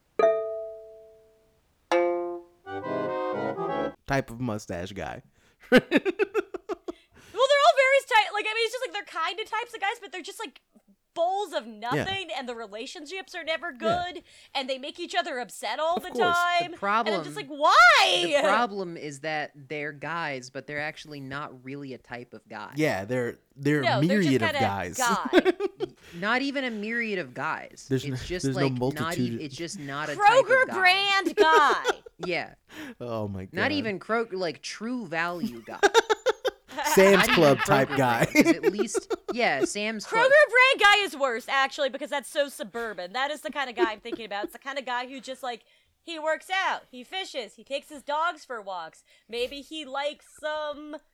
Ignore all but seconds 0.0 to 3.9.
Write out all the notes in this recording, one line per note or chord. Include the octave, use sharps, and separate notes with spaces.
A4 E5
F3
G2 G4 F#5
G#2 C3 E3 B4 C5
D#4 F#4 C5
A2 C#3 G#3 A#4 B4 F#5
E3 F3 G4 G#4
D2 E3 C#4 C#5 E5 G5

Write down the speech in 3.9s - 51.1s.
Type of mustache guy. well, they're all various type like I mean it's just like they're kind of types of guys, but they're just like bowls of nothing and the relationships are never good and they make each other upset all the course. The time. and problem- I'm just like, why? the problem is that they're guys but they're actually not really a type of guy Yeah, they're they're no, a they're just myriad of guys. guy. not even a myriad of guys There's it's no- just there's no like not even it's just not a type Kroger of guy. brand guy. yeah oh my god. not even Kroger like true value guy Sam's Club type Kroger guy. brand, at least yeah Sam's Kroger Club. brand guy is worse, actually, because that's so suburban. That is the kind of guy I'm thinking about. It's the kind of guy who just like he works out, he fishes, he takes his dogs for walks. Maybe he likes some